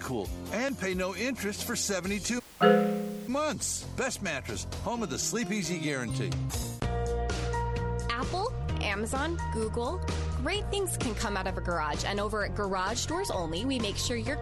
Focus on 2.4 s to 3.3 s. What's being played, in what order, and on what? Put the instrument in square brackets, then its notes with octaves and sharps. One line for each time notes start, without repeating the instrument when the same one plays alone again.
[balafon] F3 G#3 G#4 B4 C5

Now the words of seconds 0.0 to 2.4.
cool, and pay no interest for 72